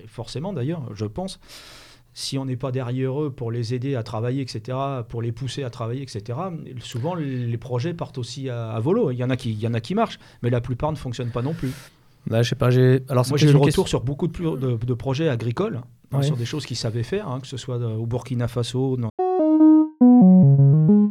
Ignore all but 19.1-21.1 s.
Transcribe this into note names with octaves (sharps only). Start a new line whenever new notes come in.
F#4
D#4
D#4
B3
F#3
C#3
C#3
D#3
G#3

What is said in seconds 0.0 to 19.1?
forcément d'ailleurs, je pense. Si on n'est pas derrière eux pour les aider à travailler, etc., pour les pousser à travailler, etc., souvent les projets partent aussi à, volo. Il y en a qui, il y en a qui marchent, mais la plupart ne fonctionnent pas non plus. Bah, je sais pas, j'ai alors moi j'ai le retour sur beaucoup de, de projets agricoles Hein, sur des choses qu'ils savaient faire, hein, que ce soit au Burkina Faso, dans